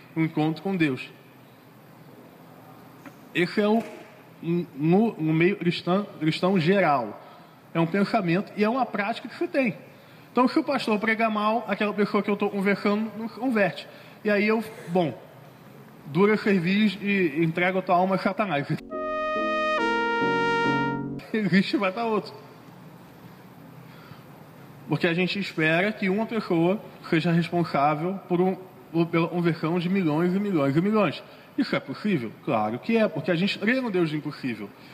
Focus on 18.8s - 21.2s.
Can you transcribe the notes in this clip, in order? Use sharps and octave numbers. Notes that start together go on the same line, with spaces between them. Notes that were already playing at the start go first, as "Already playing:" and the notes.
Already playing: A#3 C#4 F#4
A#3 C#4 F#4 D#5
A3 C4 E4
A3 C4 E4 A#4
C#3 F#3 A#3 D4 F#4
C#3 F#3 A#3 D4 F#4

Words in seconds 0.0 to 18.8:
um encontro com Deus. Esse é o no, no meio cristão, cristão geral. É um pensamento e é uma prática que se tem. Então, se o pastor pregar mal, aquela pessoa que eu estou conversando não converte. E aí eu, bom, dura serviço e entrega a tua alma a Satanás.